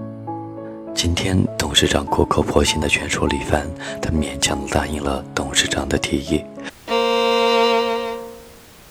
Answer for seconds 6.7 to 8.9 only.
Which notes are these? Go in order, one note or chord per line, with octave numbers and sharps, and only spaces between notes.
A#3 C5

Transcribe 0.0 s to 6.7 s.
今天董事长苦口婆心的劝说李帆，他勉强答应了董事长的提议。